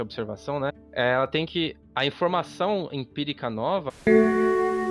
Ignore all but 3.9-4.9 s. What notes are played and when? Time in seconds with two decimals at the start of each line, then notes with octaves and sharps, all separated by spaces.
4.07 A3 F#4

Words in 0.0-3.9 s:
observação, né? É, ela tem que a informação empírica nova,